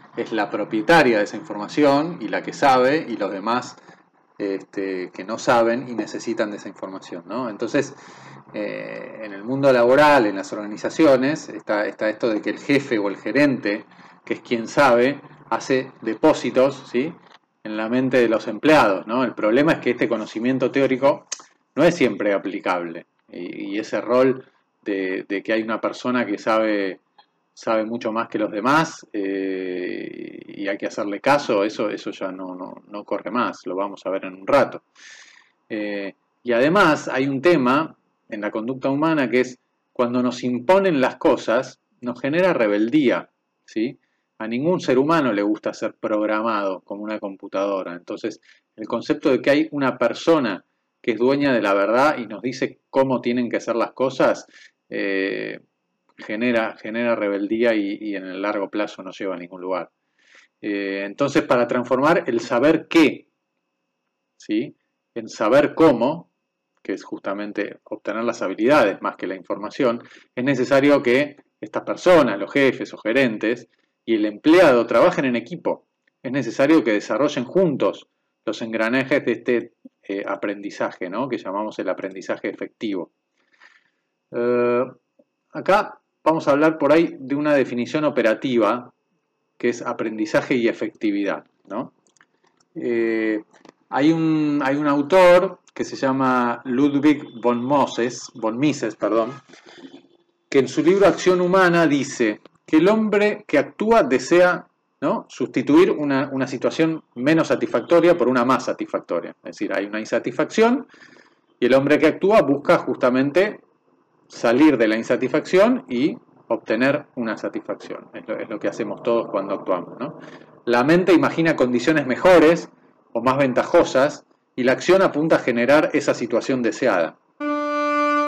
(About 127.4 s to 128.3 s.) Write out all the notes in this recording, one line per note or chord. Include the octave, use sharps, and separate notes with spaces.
D4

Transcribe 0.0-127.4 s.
es la propietaria de esa información y la que sabe, y los demás este, que no saben y necesitan de esa información. ¿no? Entonces, eh, en el mundo laboral, en las organizaciones, está, esto de que el jefe o el gerente, que es quien sabe, hace depósitos ¿sí? en la mente de los empleados. ¿no? El problema es que este conocimiento teórico no es siempre aplicable y, ese rol de, que hay una persona que sabe sabe mucho más que los demás eh, y hay que hacerle caso, eso, eso ya no, no, corre más, lo vamos a ver en un rato. Eh, y además hay un tema en la conducta humana que es cuando nos imponen las cosas, nos genera rebeldía, ¿sí? A ningún ser humano le gusta ser programado como una computadora. Entonces, el concepto de que hay una persona que es dueña de la verdad y nos dice cómo tienen que ser las cosas, eh, genera, genera rebeldía y, en el largo plazo no lleva a ningún lugar. Eh, entonces, para transformar el saber qué, ¿sí? en saber cómo, que es justamente obtener las habilidades más que la información, es necesario que estas personas, los jefes o gerentes, y el empleado trabajen en equipo. Es necesario que desarrollen juntos los engranajes de este eh, aprendizaje, ¿no? que llamamos el aprendizaje efectivo. Eh, acá vamos a hablar por ahí de una definición operativa que es aprendizaje y efectividad. Eh, hay, un, hay, un, autor que se llama Ludwig von, Moses, von Mises, perdón, que en su libro Acción Humana dice que el hombre que actúa desea ¿no? sustituir una, una situación menos satisfactoria por una más satisfactoria. Es decir, hay una insatisfacción y el hombre que actúa busca justamente salir de la insatisfacción y obtener una satisfacción. Es lo, que hacemos todos cuando actuamos. La mente imagina condiciones mejores o más ventajosas y la acción apunta a generar esa situación deseada.